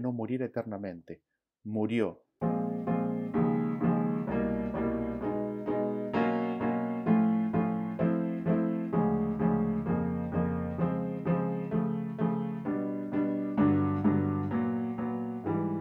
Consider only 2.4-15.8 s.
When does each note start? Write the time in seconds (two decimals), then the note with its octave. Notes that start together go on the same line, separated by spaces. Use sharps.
2.41 A#2 F3 G#3 C4 F4
2.87 A#2 F3 G#3 C4 F4
3.34 D#2 C#3 F3 G#3
3.80 D#2 C#3 F3 G#3
4.27 C2 B2 G3 A#3
4.74 C2 B2 G3 A#3
5.21 B2 G#3 B3 D#4
5.66 B2 G#3 B3 D#4
6.13 B2 F#3 A#3 C#4 F4
6.60 B2 F#3 A#3 C#4 F4
7.06 A2 F3 A3 C#4 F4
7.53 A2 F3 A3 C#4 F4
7.99 F3 A3 C4 E4
8.46 F3 A3 C4 E4
8.93 D2 C#3 F3 G#3 C#4
9.39 D2 C#3 F3 G#3 C#4
9.86 F2 C#3 F3 A#3
10.32 F2 C#3 F3 A#3
10.78 C#3 F3 G#3 C4
11.25 C#3 F3 G#3 C4
11.71 C#3 F3 A3
12.19 C#3 F3 A3
12.65 B2 G3 B3 D4
13.12 B2 G3 B3 D4
13.57 G2 D3 F#3 B3 D4
14.04 G2 D3 F#3 B3 D4
14.51 A#2 F#3 B3
14.98 A#2 F#3 B3
15.44 G#2 E3 G3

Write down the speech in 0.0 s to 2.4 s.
no muriera eternamente. Murió,